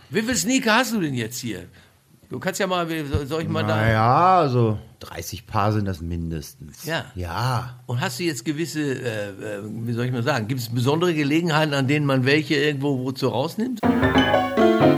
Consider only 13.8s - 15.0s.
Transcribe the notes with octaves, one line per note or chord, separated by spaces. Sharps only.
F2 A#3 B3
D#2 A6
G#1 G#5 F#7
C#5 F#5
A3 E4 F4
D3 C4 D#4 F4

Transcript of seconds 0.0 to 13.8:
wie viel Sneaker hast du denn jetzt hier? Du kannst ja mal, wie- soll ich mal da. Naja, also 30 Paar sind das mindestens. Ja. Ja. Und hast du jetzt gewisse, äh, äh, wie soll ich mal sagen, gibt es besondere Gelegenheiten, an denen man welche irgendwo wozu rausnimmt?